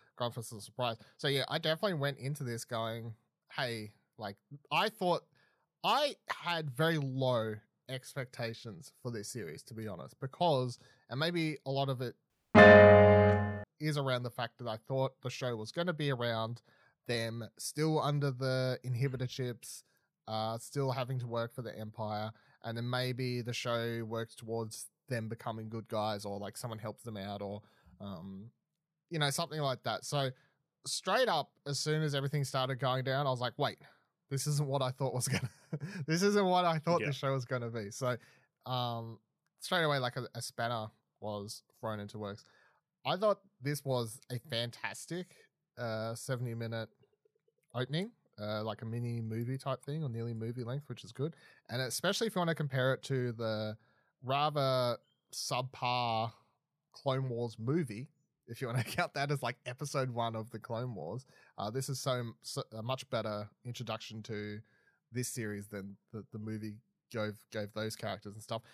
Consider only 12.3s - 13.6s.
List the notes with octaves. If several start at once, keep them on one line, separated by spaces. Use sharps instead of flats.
G2 G#3 C5 D#5 F5 A6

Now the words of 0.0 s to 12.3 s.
Go for some surprise. So yeah, I definitely went into this going, hey, like I thought I had very low expectations for this series to be honest, because and maybe a lot of it